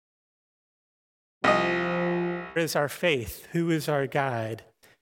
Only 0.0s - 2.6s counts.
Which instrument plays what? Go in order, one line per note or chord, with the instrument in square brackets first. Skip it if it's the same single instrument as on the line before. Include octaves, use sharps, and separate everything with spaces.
[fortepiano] C2 D#5 [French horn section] F3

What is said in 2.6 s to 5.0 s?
is our faith? Who is our guide?